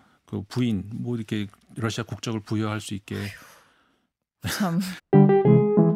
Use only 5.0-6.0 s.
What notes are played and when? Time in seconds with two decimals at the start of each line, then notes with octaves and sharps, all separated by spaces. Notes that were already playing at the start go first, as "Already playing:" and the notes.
5.13 D3 G3 G4
5.29 G4
5.45 C3 E3 G#3 G#4
5.77 E3 G#3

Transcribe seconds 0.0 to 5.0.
그 부인 뭐 이렇게 러시아 국적을 부여할 수 있게 참